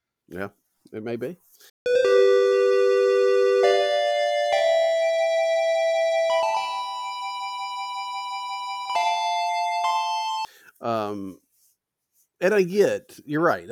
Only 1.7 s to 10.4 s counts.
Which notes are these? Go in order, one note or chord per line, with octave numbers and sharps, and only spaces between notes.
B4
C5
G4 B4
D5 F5
E5 G5
B5
A5
G5 B5
B5
F5 A5
A5 C6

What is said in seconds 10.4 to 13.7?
Um, and I get you're right.